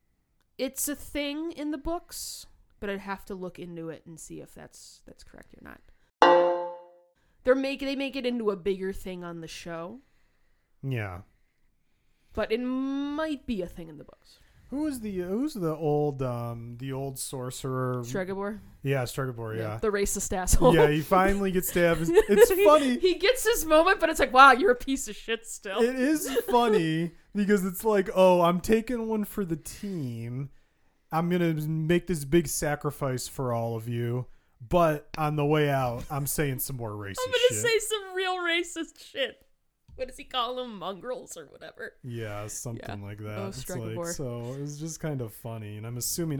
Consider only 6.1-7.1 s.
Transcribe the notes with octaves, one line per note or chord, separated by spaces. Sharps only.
F3